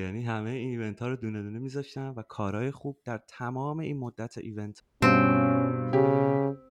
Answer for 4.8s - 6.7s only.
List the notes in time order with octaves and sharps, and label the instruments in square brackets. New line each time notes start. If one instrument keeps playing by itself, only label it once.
[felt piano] G2 [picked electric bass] B2 [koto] C4 [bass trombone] C#4
[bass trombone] C#3 [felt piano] G4